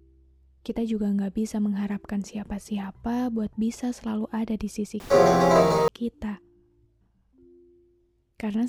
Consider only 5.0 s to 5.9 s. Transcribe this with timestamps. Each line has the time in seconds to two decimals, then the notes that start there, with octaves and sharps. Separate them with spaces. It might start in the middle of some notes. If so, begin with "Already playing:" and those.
5.10 E2 C3 F3 C#4
5.26 C4
5.40 C#4
5.50 E4
5.55 D#3 D#4
5.70 D#3 D#4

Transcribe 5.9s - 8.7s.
kita. Karena